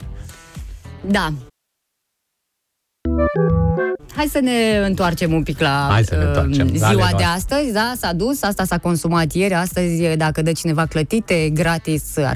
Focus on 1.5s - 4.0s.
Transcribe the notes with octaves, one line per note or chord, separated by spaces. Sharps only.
D2 B3 E4
D5
E3 G4 G#4
D2 G2
A3 F#4 C5